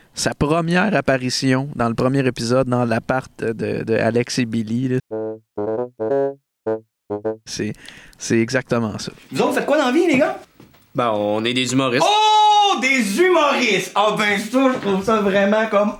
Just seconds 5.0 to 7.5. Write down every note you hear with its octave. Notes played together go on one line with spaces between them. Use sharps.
A2
G#2
A2
B2
A2
C#3
A2
G#2
A2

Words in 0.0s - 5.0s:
sa première apparition dans le premier épisode, dans l'appart de, de Alex et Billy, là,